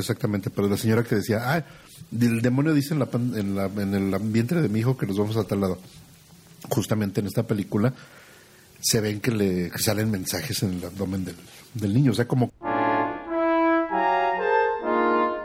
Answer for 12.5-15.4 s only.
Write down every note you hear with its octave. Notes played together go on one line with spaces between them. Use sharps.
B1 A2 C#4 D4 F4 G#5
E4
F#3 G4 F5 G#5 A#5
G#4 A#4 C5 A5
G#3 A#3 D4 D#4 F4